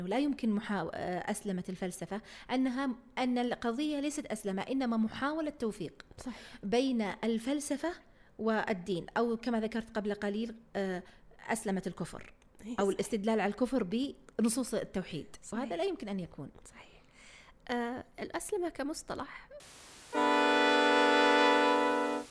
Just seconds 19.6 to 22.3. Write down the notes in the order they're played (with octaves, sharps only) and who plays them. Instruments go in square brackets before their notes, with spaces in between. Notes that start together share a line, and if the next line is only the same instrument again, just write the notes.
[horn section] B3 D4 G#4 A#4 B4 E5